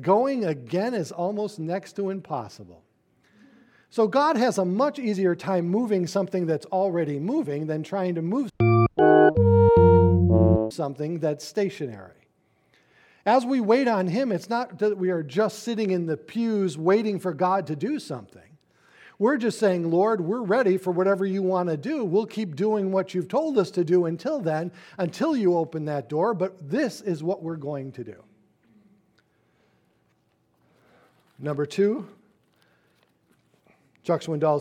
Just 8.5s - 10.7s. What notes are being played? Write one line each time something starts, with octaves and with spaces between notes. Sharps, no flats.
A2 F4 D6
D#3 F#4 G#4 F#5
G2 A#4
F#2 F3
A2